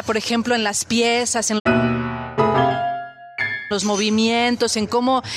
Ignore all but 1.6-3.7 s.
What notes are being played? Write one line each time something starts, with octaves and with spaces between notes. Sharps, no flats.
D#2 B2 E5 E6 F#6 D#7
F1 G#4 A4 E5 B5 D#6
C3 G4 F5 B5 G#6 G7
F5
G#6 A6 C7 C#7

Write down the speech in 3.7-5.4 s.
los movimientos, en cómo